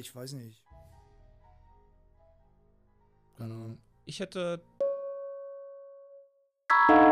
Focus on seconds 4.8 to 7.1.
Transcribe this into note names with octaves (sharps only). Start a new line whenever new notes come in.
C#5
A#5 B5 C#6 E6 G#6 B6
D4 D#4 A4 D#5 F5 F#5